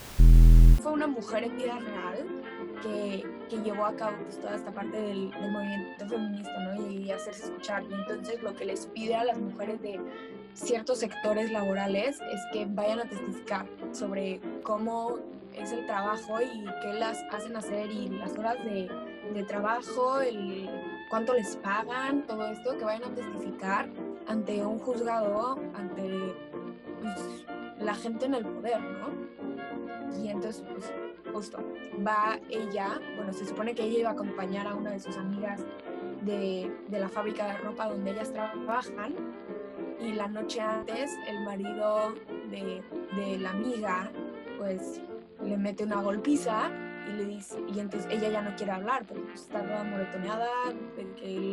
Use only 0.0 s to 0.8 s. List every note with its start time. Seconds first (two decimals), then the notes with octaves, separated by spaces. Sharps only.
0.19 E1